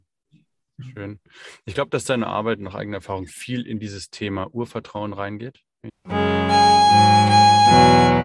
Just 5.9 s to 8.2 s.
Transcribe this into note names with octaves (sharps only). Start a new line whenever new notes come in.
F#2 C#3 G#3
G#5
G#2 F#3
G#5
E2 B2 F#3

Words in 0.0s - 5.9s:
Mhm. Schön. Ich glaube, dass deine Arbeit nach eigener Erfahrung viel in dieses Thema Urvertrauen reingeht, wenn